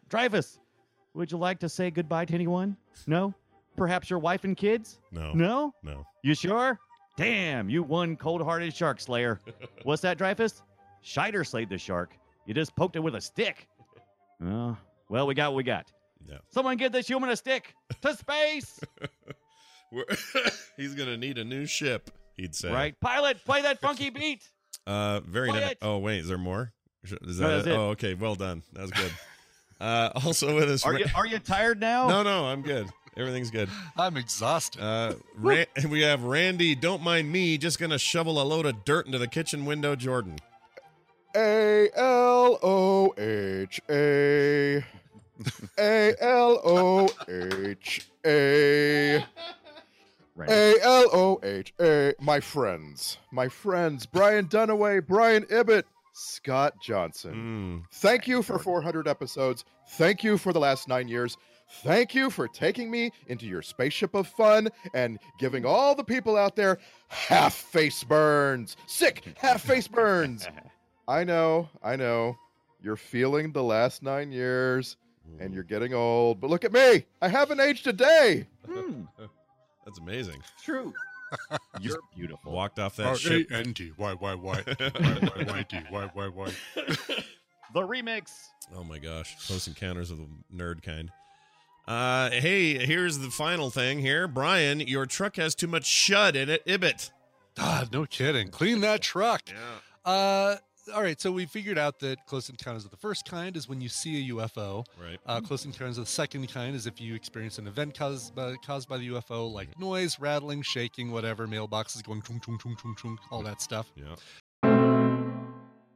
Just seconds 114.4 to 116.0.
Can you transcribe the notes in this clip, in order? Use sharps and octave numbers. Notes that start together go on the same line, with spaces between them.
B2 A3 C4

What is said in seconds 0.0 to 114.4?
Dreyfuss, would you like to say goodbye to anyone? No? Perhaps your wife and kids? No. No? No. You sure? Damn, you one cold hearted shark slayer. What's that, Dreyfuss? Scheider slayed the shark. You just poked it with a stick. Oh, well, we got what we got. No. Someone give this human a stick to space. He's going to need a new ship, he'd say. right? Pilot, play that funky beat. Uh, very nice. Oh, wait, is there more? Is that No, that's it? it. Oh, okay. Well done. That was good. uh, also with us. Are you are you tired now? no, no, I'm good. Everything's good. I'm exhausted. Uh, Ran- we have Randy. Don't mind me. Just gonna shovel a load of dirt into the kitchen window, Jordan. A L O H A. A L O H A. Right. A L O H A. My friends. My friends. Brian Dunaway, Brian Ibbott, Scott Johnson. Mm. Thank you for 400 episodes. Thank you for the last nine years. Thank you for taking me into your spaceship of fun and giving all the people out there half face burns. Sick half face burns. I know, I know. You're feeling the last nine years and you're getting old, but look at me. I haven't aged a day. That's amazing. True. You're beautiful. Walked off that R A ship. N D Y Y Y Y Y Y D Y Y Y. The remix. Oh my gosh, close encounters of the nerd kind. Uh, hey, here's the final thing here, Brian. Your truck has too much shud in it. Ibbott. Ah, no kidding. Clean that truck. Yeah. Uh, all right. So we figured out that close encounters of the first kind is when you see a UFO. Right. Uh, close encounters of the second kind is if you experience an event caused by, caused by the UFO, like noise, rattling, shaking, whatever, mailboxes going chung chung chung chung chung, all that stuff. Yeah.